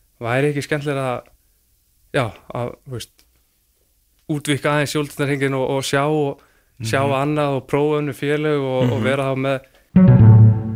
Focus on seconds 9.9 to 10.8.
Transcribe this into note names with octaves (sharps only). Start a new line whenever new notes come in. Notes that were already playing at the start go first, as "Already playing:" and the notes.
F#3
B2
A2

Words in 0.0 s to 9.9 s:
væri ekki skemmtilega að já, að, hú veist útvika aðeins sjóldarhingin og, og sjá og sjá annað og prófa önnu félög og, og vera þá með,